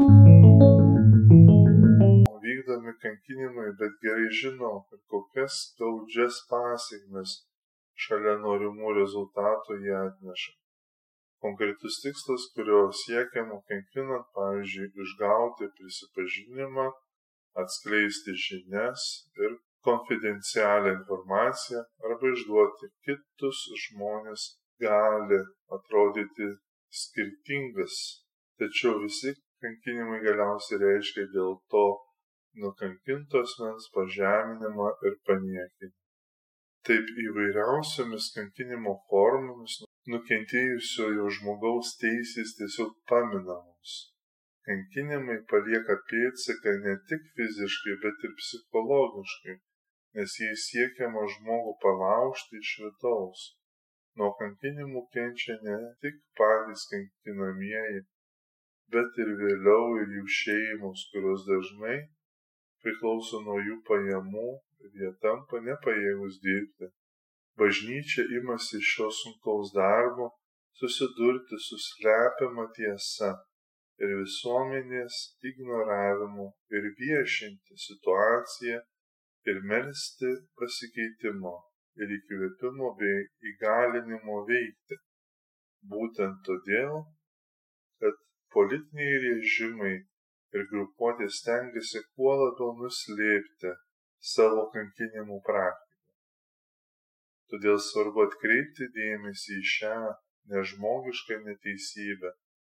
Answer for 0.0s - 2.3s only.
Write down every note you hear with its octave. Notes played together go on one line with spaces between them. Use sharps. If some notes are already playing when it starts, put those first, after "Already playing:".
Already playing: C#4
G#2
E3
A3
C#4
G#2
A2
A2
E3
G#3
A2
A2
G3